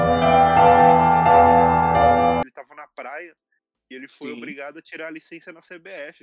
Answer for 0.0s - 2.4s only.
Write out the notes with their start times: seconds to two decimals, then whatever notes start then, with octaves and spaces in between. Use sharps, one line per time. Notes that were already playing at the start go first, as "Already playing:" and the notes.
Already playing: E2 E3 D5 F5
0.22 E5 G5
0.56 E2 E3 F5 A5
1.26 E2 E3 F5 A5
1.95 E2 E3 D5 F5